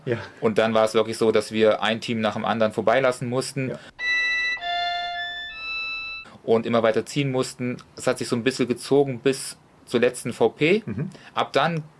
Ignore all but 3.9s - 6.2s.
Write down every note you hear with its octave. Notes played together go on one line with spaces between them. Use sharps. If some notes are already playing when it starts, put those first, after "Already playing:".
E6 B6
F5 A6
A6
E6